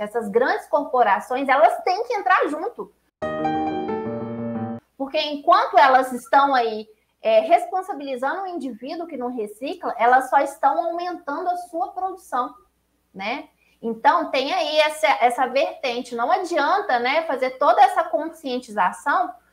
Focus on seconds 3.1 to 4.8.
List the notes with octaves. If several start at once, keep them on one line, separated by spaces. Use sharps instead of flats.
D#2 D#5
D#3
G5
D#2
F#3 G5
A3 A4
A#2
A#2
A#2
A2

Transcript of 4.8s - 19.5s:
Porque enquanto elas estão aí é, responsabilizando o indivíduo que não recicla, elas só estão aumentando a sua produção, né? Então, tem aí essa, essa vertente. Não adianta né, fazer toda essa conscientização